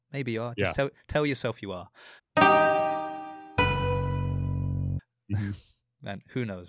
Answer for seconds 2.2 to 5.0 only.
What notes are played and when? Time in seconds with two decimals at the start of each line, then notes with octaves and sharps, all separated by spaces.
2.37 D#4 G4
3.58 F#1 B4